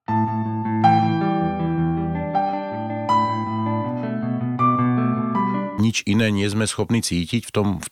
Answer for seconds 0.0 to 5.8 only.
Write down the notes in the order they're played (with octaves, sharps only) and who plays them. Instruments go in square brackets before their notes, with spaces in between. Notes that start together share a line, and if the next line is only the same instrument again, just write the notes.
[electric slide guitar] A2 [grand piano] A5
[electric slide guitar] A2
A2
A2
[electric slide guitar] E3 [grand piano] G5
[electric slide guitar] E3
G3
E2
E3
E2
G3
D4
[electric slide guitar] G3 [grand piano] G5
[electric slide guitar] D4
A2
D4
[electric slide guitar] A2 [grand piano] B5
[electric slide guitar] A2
A2
D4
B2
A3
B2
B2
[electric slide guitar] B2 [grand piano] D6
[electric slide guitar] B2
A3
B2
[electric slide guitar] G3 [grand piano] B5
[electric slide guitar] D4